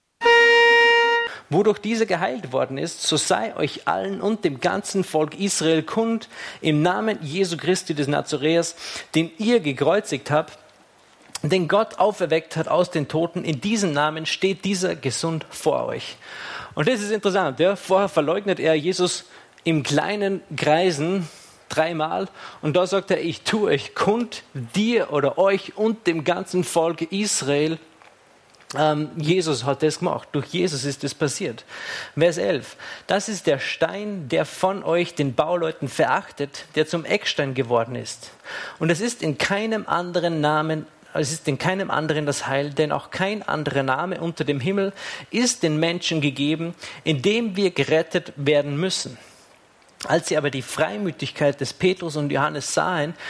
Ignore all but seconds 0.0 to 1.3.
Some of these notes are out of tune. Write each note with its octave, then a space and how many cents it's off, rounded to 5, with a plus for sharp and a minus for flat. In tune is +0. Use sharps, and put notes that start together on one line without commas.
A#4 +10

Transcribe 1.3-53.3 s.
wodurch dieser geheilt worden ist, so sei euch allen und dem ganzen Volk Israel kund, im Namen Jesu Christi des Nazareas, den ihr gekreuzigt habt, den Gott auferweckt hat aus den Toten, in diesem Namen steht dieser gesund vor euch. Und das ist interessant. Ja? Vorher verleugnet er Jesus im kleinen Kreisen dreimal und da sagt er, ich tue euch kund, dir oder euch und dem ganzen Volk Israel. Ähm, Jesus hat das gemacht. Durch Jesus ist das passiert. Vers 11. Das ist der Stein, der von euch den Bauleuten verachtet, der zum Eckstein geworden ist. Und es ist in keinem anderen Namen es ist in keinem anderen das Heil, denn auch kein anderer Name unter dem Himmel ist den Menschen gegeben, in dem wir gerettet werden müssen. Als sie aber die Freimütigkeit des Petrus und Johannes sahen